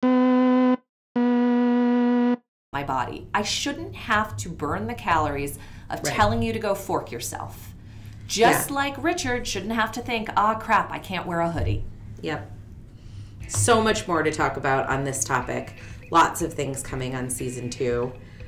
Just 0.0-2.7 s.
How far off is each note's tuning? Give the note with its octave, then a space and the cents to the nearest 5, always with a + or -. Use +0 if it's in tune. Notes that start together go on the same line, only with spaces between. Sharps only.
B3 +45
B3 -25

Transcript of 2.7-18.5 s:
my body. I shouldn't have to burn the calories of Right. telling you to go fork yourself. Just Yeah. like Richard shouldn't have to think, ah, crap, I can't wear a hoodie. Yep. So much more to talk about on this topic. Lots of things coming on season two.